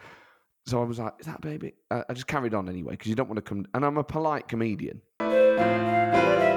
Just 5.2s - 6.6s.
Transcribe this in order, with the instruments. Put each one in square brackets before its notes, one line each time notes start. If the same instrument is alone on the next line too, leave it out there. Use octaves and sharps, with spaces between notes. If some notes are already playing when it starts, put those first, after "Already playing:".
Already playing: [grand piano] A3 E4 B4 D5
[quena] C5
[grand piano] A2 F3 C4 [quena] F5
[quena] F5
[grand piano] E3 G3 C4 F4 B4 [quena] F5
[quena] D5
E5